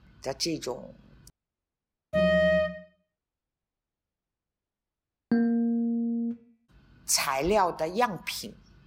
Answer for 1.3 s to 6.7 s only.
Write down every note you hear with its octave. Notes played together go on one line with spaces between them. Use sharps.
D#2 F3 F#3 D#5
A#3